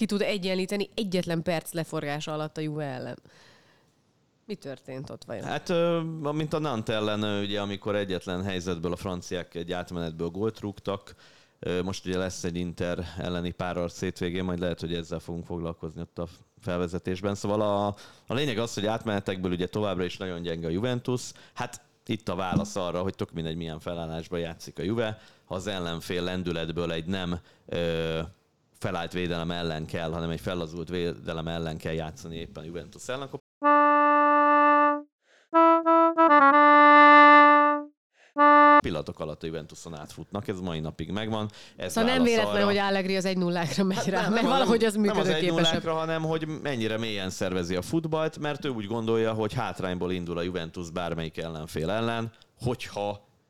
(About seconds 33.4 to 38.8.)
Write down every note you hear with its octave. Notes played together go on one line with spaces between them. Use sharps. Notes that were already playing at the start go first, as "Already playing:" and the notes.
D4
E4
E4
E4
D4
C#4
D4
D4